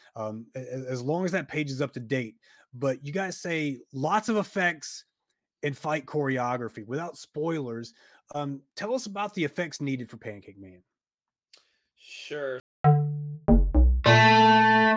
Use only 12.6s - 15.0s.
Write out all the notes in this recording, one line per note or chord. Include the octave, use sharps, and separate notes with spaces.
D3
F#1
B1
A#2 A3